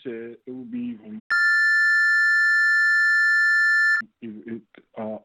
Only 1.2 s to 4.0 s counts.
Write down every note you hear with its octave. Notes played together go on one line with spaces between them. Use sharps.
F6 A6